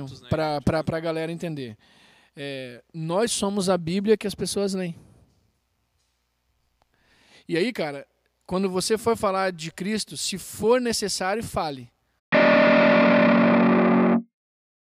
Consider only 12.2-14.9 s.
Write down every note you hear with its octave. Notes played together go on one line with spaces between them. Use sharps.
F#3 A#3 C#4 F#4 D5 D#5